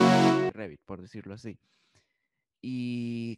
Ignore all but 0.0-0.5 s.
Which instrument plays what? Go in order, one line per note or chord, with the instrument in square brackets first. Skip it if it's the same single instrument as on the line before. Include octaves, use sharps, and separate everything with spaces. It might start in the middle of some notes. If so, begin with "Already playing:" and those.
Already playing: [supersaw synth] C#3 F#3 A#3 E4 [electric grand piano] F#4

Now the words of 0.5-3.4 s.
Revit, por decirlo así. Y